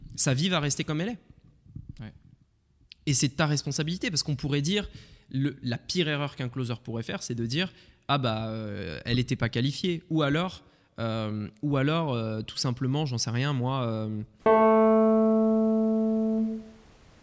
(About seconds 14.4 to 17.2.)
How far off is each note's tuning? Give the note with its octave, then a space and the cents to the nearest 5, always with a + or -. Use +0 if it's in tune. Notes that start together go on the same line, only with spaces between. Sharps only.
A3 +5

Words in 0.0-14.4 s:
Sa vie va rester comme elle est. Ouais. Et c'est ta responsabilité parce qu'on pourrait dire le- la pire erreur qu'un closer pourrait faire, c'est de dire ah bah euh, elle n'était pas qualifiée ou alors euh, ou alors euh, tout simplement j'en sais rien moi